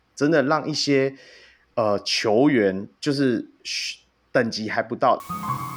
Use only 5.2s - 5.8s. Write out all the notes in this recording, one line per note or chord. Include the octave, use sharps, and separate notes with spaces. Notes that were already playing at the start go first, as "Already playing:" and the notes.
Already playing: C#6
F3 G#3 D#6
C6
C3 C#6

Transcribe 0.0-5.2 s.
真的让一些呃球员就是等级还不到。